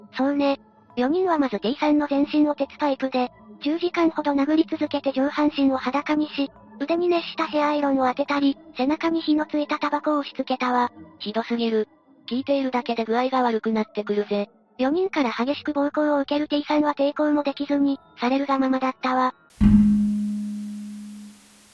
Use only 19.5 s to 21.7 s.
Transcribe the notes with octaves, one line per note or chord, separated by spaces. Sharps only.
G#3 C#4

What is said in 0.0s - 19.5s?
そうね。4人はまず T さんの全身を鉄パイプで、10時間ほど殴り続けて上半身を裸にし、腕に熱したヘアアイロンを当てたり、背中に火のついたタバコを押し付けたわ。ひどすぎる。聞いているだけで具合が悪くなってくるぜ。4人から激しく暴行を受ける T さんは抵抗もできずに、されるがままだったわ。